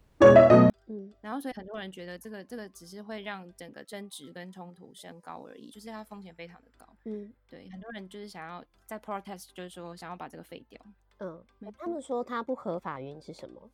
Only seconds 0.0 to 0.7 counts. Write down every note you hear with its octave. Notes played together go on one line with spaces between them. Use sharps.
E2 B2 G#3 C#5
E5
B2 F#3 A3 D#5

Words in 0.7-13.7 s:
嗯，然后所以很多人觉得这个这个只是会让整个争执跟冲突升高而已，就是它风险非常的高。嗯，对，很多人就是想要在 protest，就是说想要把这个废掉。嗯，他们说他不合法原因是什么？